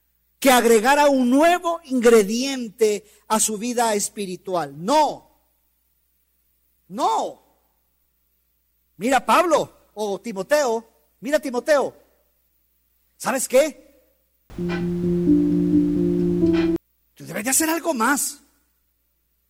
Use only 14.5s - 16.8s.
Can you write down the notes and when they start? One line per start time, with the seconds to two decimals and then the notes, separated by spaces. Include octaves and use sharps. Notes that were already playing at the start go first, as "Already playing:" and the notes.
14.58 F3
14.80 F3
15.03 F3
15.27 D4
15.50 F3
15.72 D4
15.96 F3
16.19 F3
16.41 E4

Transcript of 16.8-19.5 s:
Tú debes de hacer algo más.